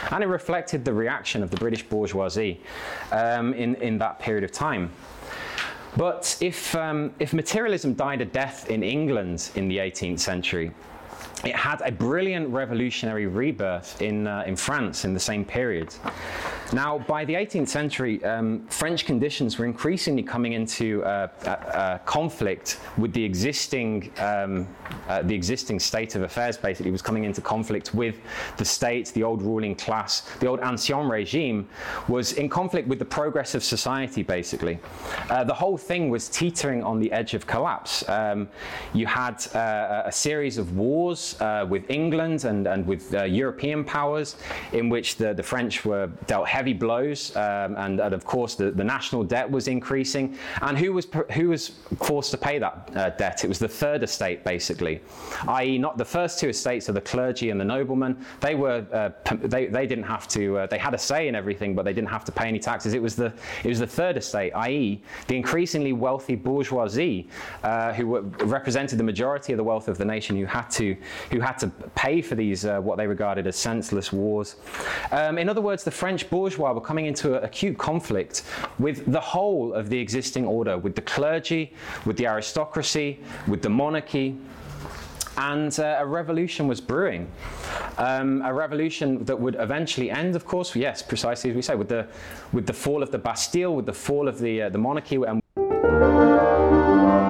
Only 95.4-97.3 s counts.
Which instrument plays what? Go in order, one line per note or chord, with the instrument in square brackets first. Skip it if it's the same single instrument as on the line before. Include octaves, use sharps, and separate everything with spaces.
[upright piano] G4
A4
[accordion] D#2 [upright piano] A#4
[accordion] D4 [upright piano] C5
[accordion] A#3 [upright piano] A#4
[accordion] D#3 [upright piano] D5
[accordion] D#2 [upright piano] G4
[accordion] D4 [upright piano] D#4
[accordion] G2 [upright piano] G4
[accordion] C4 [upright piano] C5
[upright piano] D5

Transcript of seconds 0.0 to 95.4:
And it reflected the reaction of the British bourgeoisie um, in, in that period of time. But if, um, if materialism died a death in England in the 18th century, it had a brilliant revolutionary rebirth in, uh, in France in the same period. Now, by the 18th century, um, French conditions were increasingly coming into uh, conflict with the existing, um, uh, the existing state of affairs. Basically, was coming into conflict with the state, the old ruling class, the old ancien regime, was in conflict with the progress of society. Basically, uh, the whole thing was teetering on the edge of collapse. Um, you had uh, a series of wars uh, with England and, and with European powers, in which the, the French were dealt heavy heavy blows, um, and, and, of course the, the, national debt was increasing. And who was who was forced to pay that uh, debt? It was the third estate, basically, i.e., not the first two estates of the clergy and the noblemen. They were uh, they, they didn't have to uh, they had a say in everything, but they didn't have to pay any taxes. It was the it was the third estate, i.e., the increasingly wealthy bourgeoisie uh, who were, represented the majority of the wealth of the nation, who had to who had to pay for these uh, what they regarded as senseless wars. Um, in other words, the French bourgeois were coming into acute conflict with the whole of the existing order, with the clergy, with the aristocracy, with the monarchy, and uh, a revolution was brewing. Um, a revolution that would eventually end, of course, yes, precisely as we say, with the, with the fall of the Bastille, with the fall of the, uh, the monarchy, and